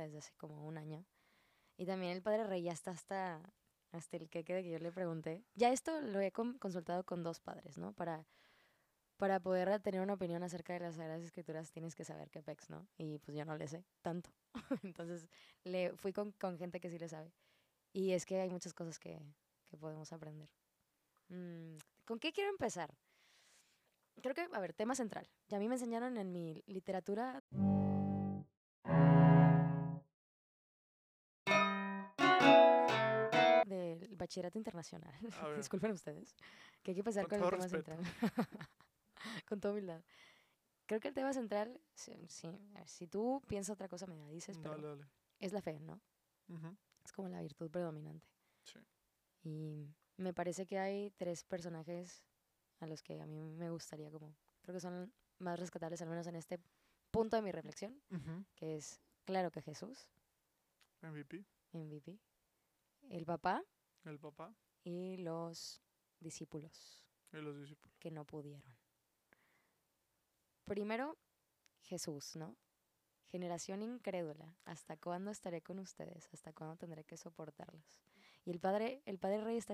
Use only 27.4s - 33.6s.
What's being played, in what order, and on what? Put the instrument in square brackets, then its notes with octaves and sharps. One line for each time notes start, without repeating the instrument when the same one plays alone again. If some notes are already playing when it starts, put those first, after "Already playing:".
[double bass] G1 G3
[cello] E2 C#3
[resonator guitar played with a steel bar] G3 D#5
C#4 F4 F#4
B3 C#4 E4
C3 A3
A#3 B3 E4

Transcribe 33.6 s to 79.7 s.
del bachillerato internacional. Disculpen ustedes. Que hay que empezar Con con, el tema respeto. central. con toda humildad. Creo que el tema central, sí, sí, a ver, si tú piensas otra cosa me la dices, pero dale, dale. es la fe, ¿no? Ujú, Es como la virtud predominante. Sí. Y me parece que hay tres personajes a los que a mí me gustaría como, creo que son más rescatables, al menos en este punto de mi reflexión, Ujú. que es, claro que Jesús, MVP, MVP, el papá el papá y los discípulos y los discípulos. que no pudieron. Primero, Jesús, ¿no? Generación incrédula, ¿hasta cuándo estaré con ustedes? ¿Hasta cuándo tendré que soportarlos? Y el padre, el padre rey está